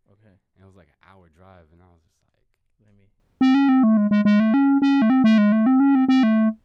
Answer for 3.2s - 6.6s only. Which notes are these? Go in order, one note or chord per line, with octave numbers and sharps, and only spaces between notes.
C4
C#4
C4
A3
G#3
G#3
G#3
A3
C#4
C#4
A3
C4
A3
G#3
A3
C4
C#4
C4
C4
A3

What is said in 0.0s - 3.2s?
Okay. and it was like an hour drive, and I was just like, Let me.